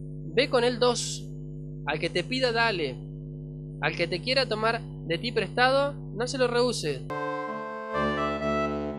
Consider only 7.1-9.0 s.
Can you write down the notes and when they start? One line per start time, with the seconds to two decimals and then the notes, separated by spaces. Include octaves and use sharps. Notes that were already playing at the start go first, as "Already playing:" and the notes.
Already playing: D3 C5
7.47 A3
7.94 D2 D5
8.17 E5
8.41 D2 E5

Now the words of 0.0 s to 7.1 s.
ve con él dos. Al que te pida, dale. Al que te quiera tomar de ti prestado, no se lo rehúse.